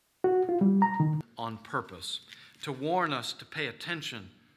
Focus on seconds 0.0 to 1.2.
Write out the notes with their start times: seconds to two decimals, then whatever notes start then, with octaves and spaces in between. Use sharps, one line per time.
0.24 F#4
0.49 F4
0.61 G3
0.82 A#5
1.00 D#3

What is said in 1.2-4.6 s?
on purpose to warn us to pay attention